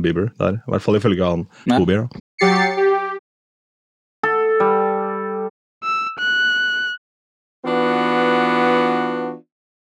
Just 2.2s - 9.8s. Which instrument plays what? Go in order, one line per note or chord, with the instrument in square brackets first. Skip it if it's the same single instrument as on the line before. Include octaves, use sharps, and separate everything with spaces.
[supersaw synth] F#3 G4 A6 C7 C#7
G4
[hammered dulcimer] A4
G3
[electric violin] E6
F#6
[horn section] E3 B3 D4 F4 F#4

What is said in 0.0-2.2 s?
Bieber. Der. I hvert fall ifølge han Bobier.